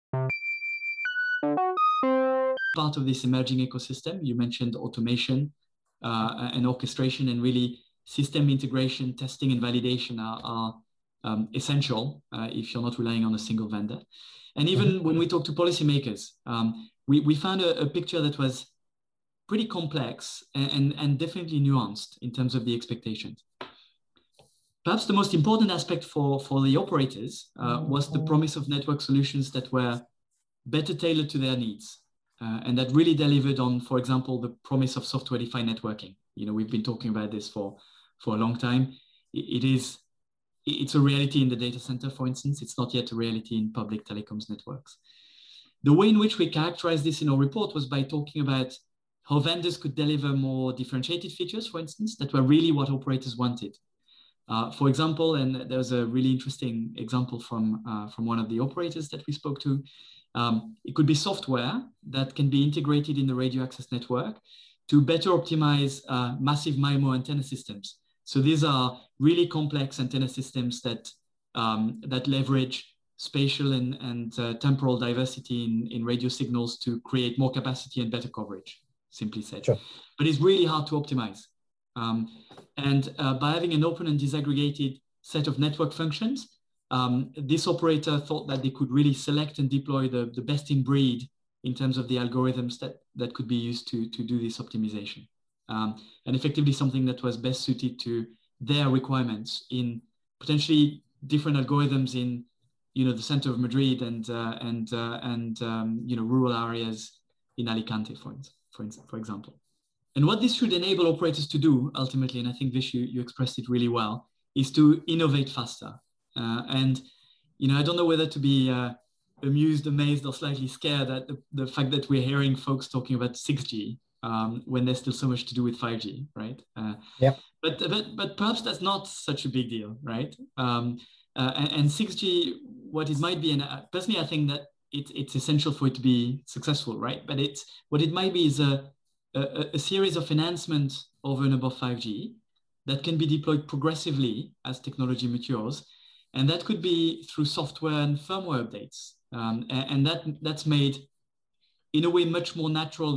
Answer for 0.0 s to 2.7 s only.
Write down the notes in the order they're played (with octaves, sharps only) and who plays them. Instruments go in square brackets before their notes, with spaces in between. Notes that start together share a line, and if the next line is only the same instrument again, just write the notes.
[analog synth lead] C3
D7
F#6
D3
F#4
D#6
C4
G6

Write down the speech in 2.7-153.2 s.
part of this emerging ecosystem. You mentioned automation uh, and orchestration, and really system integration, testing, and validation are, are um, essential uh, if you're not relying on a single vendor. And even mm-hmm. when we talk to policymakers, um, we, we found a, a, picture that was pretty complex and, and, and definitely nuanced in terms of the expectations. Perhaps the most important aspect for, for the operators uh, was the promise of network solutions that were better tailored to their needs. Uh, and that really delivered on, for example, the promise of software-defined networking. You know, we've been talking about this for, for a long time. it, it is it's a reality in the data center, for instance. It's not yet a reality in public telecoms networks. The way in which we characterized this in our report was by talking about how vendors could deliver more differentiated features, for instance, that were really what operators wanted. Uh, for example, and there was a really interesting example from, uh, from one of the operators that we spoke to. Um, it could be software that can be integrated in the radio access network to better optimize uh, massive MIMO antenna systems. So these are really complex antenna systems that, um, that leverage spatial and, and uh, temporal diversity in, in radio signals to create more capacity and better coverage, simply said. Sure. But it's really hard to optimize. Um, and uh, by having an open and disaggregated set of network functions, um, this operator thought that they could really select and deploy the, the best in breed in terms of the algorithms that, that could be used to, to do this optimization. Um, and effectively something that was best suited to their requirements in potentially different algorithms in you know the center of Madrid and uh, and uh, and um, you know rural areas in Alicante, for for, for example. And what this should enable operators to do ultimately, and I think Vish, you, you expressed it really well, is to innovate faster. Uh, and you know, I don't know whether to be uh, amused, amazed, or slightly scared at the, the fact that we're hearing folks talking about 6G um, when there's still so much to do with 5G, right? Uh, yeah. But, but but perhaps that's not such a big deal, right? Um, uh, and, and, 6G, what it might be, and uh, personally, I think that it, it's essential for it to be successful, right? But it's what it might be is a, a, a series of enhancements over and above 5G that can be deployed progressively as technology matures. And that could be through software and firmware updates. Um, and, and, that, that's made, in a way, much more natural,